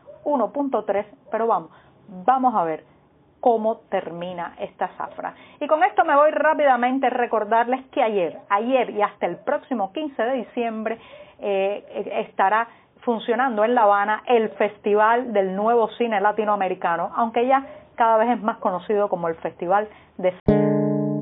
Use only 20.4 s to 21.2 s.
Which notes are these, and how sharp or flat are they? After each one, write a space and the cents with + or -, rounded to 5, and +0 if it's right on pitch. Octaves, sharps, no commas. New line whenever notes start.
D3 +5 G#3 +5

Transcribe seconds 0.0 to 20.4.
1.3, pero vamos, vamos a ver cómo termina esta zafra. Y con esto me voy rápidamente a recordarles que ayer, ayer y hasta el próximo 15 de diciembre eh, estará funcionando en La Habana el Festival del Nuevo Cine Latinoamericano, aunque ya cada vez es más conocido como el Festival de